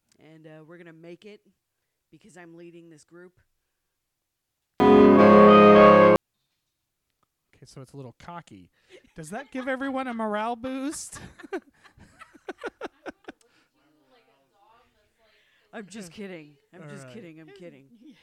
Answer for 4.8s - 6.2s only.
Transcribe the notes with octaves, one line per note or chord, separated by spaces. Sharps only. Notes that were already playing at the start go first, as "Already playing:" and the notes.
Already playing: F#2 C#3 G#3 B3
G#2 F3 G#3 C#5
D#5
C#5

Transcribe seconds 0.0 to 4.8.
and uh, we're going to make it because I'm leading this group.